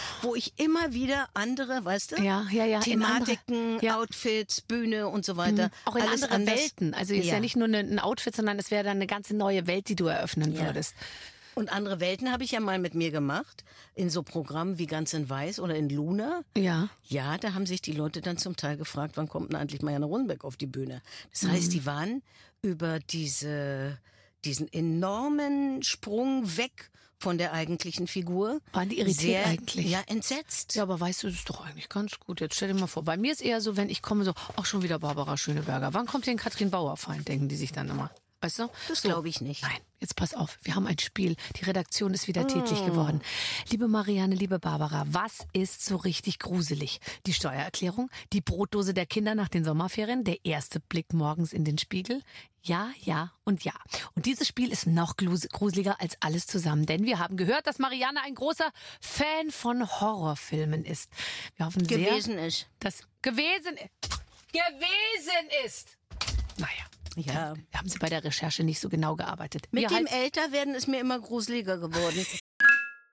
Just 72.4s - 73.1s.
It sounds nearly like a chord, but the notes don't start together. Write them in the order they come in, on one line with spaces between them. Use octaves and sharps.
G#6 F6 E7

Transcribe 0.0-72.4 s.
wo ich immer wieder andere, weißt du, Ja, ja, ja, in andere- Thematiken, ja. Outfits, Bühne und so weiter. Auch in Alles andere anders. Welten. Also ist ja. nicht nur ein Outfit, sondern es wäre dann eine ganze neue Welt, die du eröffnen Ja. würdest. Und andere Welten habe ich ja mal mit mir gemacht, in so Programmen wie Ganz in Weiß oder in Luna. Ja. Ja, da haben sich die Leute dann zum Teil gefragt, wann kommt denn eigentlich Marianne Rundbeck auf die Bühne? Das heißt, Mhm. die waren über diese, diesen enormen Sprung weg von der eigentlichen Figur. Waren die irritiert sehr, eigentlich? Ja, entsetzt. Ja, aber weißt du, das ist doch eigentlich ganz gut. Jetzt stell dir mal vor, bei mir ist eher so, wenn ich komme, so, ach schon wieder Barbara Schöneberger. Wann kommt denn Katrin Bauerfeind, denken die sich dann immer. Weißt du? Das So. glaube ich nicht. Nein, jetzt pass auf. Wir haben ein Spiel. Die Redaktion ist wieder tätig Oh. geworden. Liebe Marianne, liebe Barbara, was ist so richtig gruselig? Die Steuererklärung, die Brotdose der Kinder nach den Sommerferien, der erste Blick morgens in den Spiegel. Ja, ja und ja. Und dieses Spiel ist noch gruseliger als alles zusammen, denn wir haben gehört, dass Marianne ein großer Fan von Horrorfilmen ist. Wir hoffen sehr, Gewesen ist. dass gewesen gewesen ist. Naja. Ja. Da haben Sie bei der Recherche nicht so genau gearbeitet. Mit Wir dem halten- Älterwerden ist mir immer gruseliger geworden.